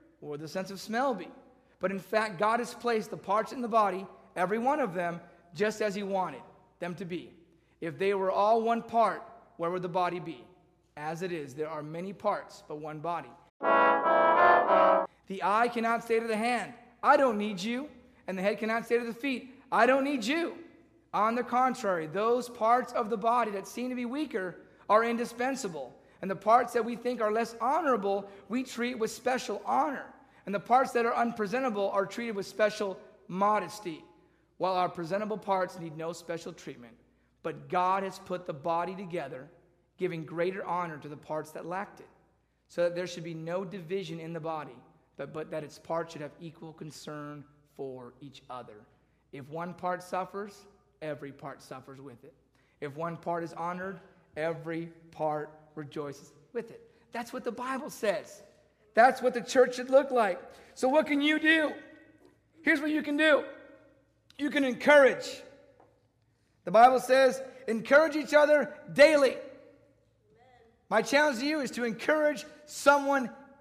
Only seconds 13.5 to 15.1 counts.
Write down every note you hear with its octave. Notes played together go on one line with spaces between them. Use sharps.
C#2 A2 E3 G3 C#4
F2 A#2 G3 E4
G#1 D2 B2 D4 F4
F#3 G3 C#4 D#4 E4